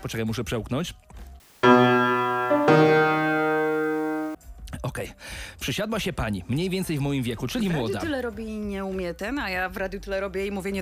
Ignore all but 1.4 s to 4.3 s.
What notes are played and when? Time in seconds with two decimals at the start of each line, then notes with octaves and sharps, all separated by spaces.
1.63 B2
2.50 D4
2.68 D#3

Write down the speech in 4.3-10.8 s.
Okej. Przysiadła się pani, mniej więcej w moim wieku, czyli W radiu młoda. tyle robi i nie umie ten, a ja w radiu tyle robię i mówię nie